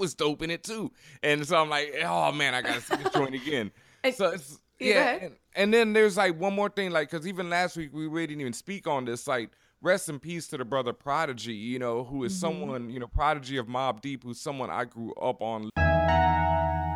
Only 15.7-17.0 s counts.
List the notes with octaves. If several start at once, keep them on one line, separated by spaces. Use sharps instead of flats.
E2 D#3 E5 G#5
F#5 A#5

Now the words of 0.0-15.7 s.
was dope in it too." And so I'm like, "Oh man, I gotta see this joint again." so it's yeah, and, and, then there's like one more thing, like because even last week we really didn't even speak on this, like rest in peace to the brother Prodigy, you know, who is mm-hmm. someone, you know, Prodigy of Mob Deep, who's someone I grew up on